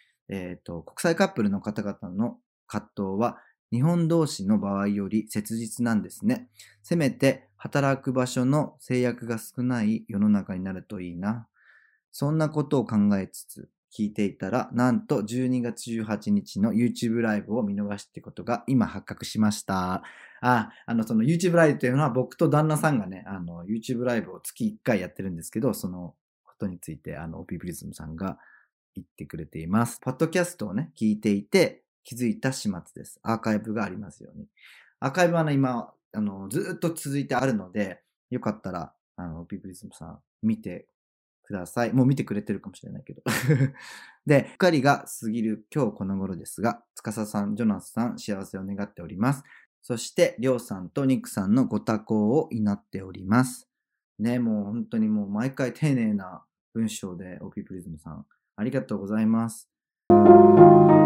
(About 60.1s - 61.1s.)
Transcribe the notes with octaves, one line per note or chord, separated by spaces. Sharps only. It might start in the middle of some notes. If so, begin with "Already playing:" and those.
Already playing: G#2 F4
F#3 F4
D#3 F4
D#4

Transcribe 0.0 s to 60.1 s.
えっ、と、国際カップルの方々の葛藤は日本同士の場合より切実なんですね。せめて働く場所の制約が少ない世の中になるといいな。そんなことを考えつつ聞いていたら、なんと12月18日の YouTube ライブを見逃してことが今発覚しました。あ、あの、その YouTube ライブというのは僕と旦那さんがね、あの、YouTube ライブを月1回やってるんですけど、そのことについて、あの、OP プリズムさんが 言ってくれています。ポッドキャストをね、聞いていて気づいた始末です。アーカイブがありますように。アーカイブはね、今、あの、ずっと続いてあるので、よかったら、あの、OP プリズムさん見て ください。もう見てくれてるかもしれないけど。で、光が過ぎる今日この頃ですが、司さん、ジョナスさん、幸せを願っております。そして、りょうさんとニックさんのご多幸を祈っております。ね、もう本当にもう毎回丁寧な文章で OP プリズムさん、ありがとうございます。